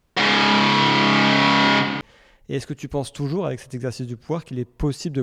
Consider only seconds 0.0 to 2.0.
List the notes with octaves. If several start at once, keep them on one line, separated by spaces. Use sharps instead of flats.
G#2 C#3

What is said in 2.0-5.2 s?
Et est-ce que tu penses toujours, avec cet exercice du pouvoir, qu'il est possible de